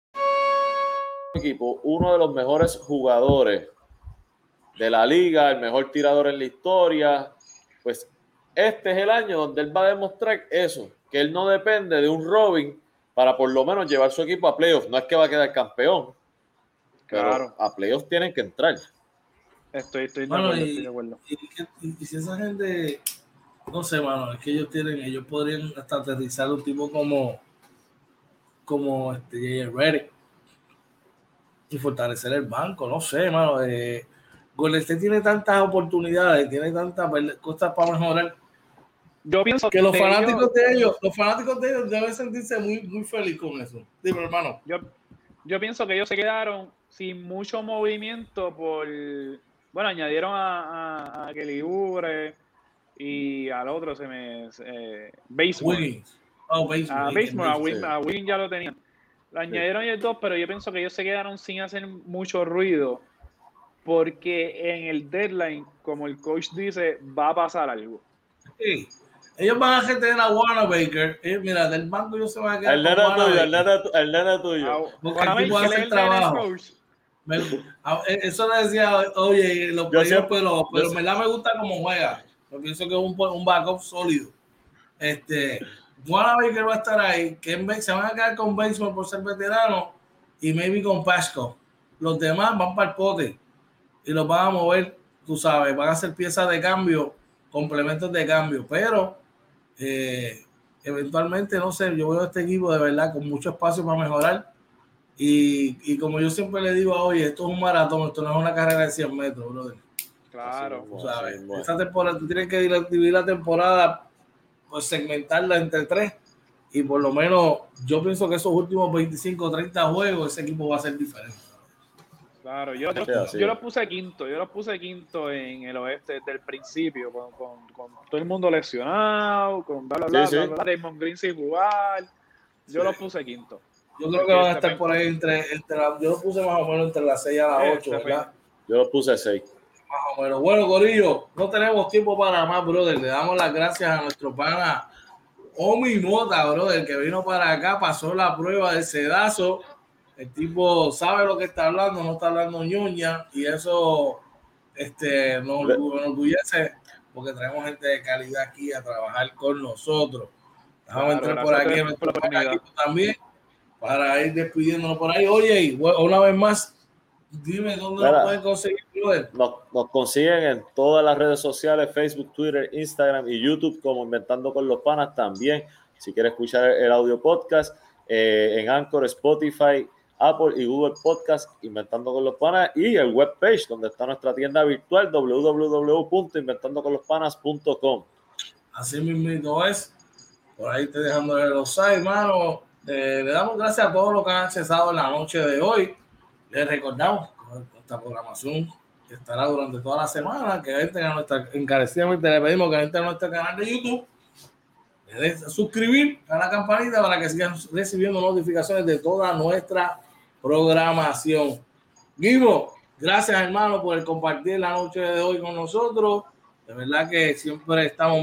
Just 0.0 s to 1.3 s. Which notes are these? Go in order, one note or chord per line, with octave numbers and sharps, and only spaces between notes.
C#5